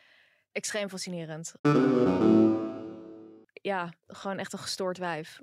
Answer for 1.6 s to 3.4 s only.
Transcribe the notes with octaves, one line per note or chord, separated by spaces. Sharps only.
D3
B2
C3
B2
F#2
A2